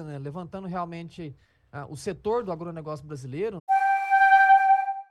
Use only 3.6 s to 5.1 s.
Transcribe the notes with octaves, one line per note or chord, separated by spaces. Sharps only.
G5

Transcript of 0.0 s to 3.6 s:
né, levantando realmente uh, o setor do agronegócio brasileiro,